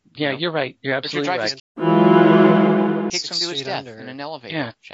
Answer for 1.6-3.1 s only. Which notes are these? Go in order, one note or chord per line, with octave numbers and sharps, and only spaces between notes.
E3 F#3 G#3 F4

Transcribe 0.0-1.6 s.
Yeah, know, you're right. You're absolutely Richard absolutely Dreyfuss right.